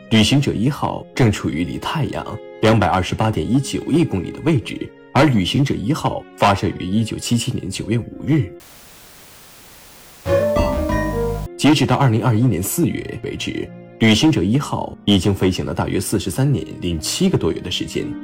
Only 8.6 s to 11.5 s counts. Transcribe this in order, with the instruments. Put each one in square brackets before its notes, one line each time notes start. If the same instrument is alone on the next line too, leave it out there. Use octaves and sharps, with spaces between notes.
[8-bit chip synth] G2 E3 F4 [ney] C#5
[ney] A3 [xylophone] D5
[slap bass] E1 C2 [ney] C4 [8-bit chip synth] E5 A5 A#5 [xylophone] D6
[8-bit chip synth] D2 [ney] D#4
[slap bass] G#1 G2 [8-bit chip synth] A3 A#6 [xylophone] B5
[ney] A#3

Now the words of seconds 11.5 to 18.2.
截止到二零二一年四月为止，旅行者一号已经飞行了大约四十三年零七个多月的时间。